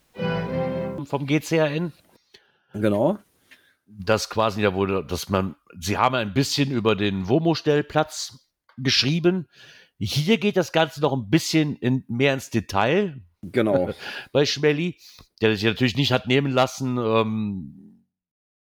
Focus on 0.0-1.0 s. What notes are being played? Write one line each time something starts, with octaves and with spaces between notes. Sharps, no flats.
B1 A2 E3 G3 B4
F2 C3 E3 G3 C5